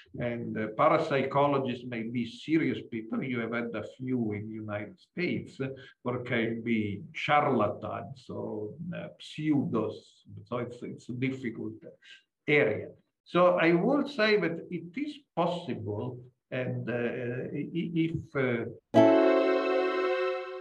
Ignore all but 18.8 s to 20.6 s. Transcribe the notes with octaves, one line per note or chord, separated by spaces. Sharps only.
C#4 E4 F#4 A4 C5 E6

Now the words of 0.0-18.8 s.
And uh, parapsychologists may be serious people. You have had a few in the United States, or can be charlatans or uh, pseudos. So it's, it's a difficult area. So I would say that it is possible and uh, if uh,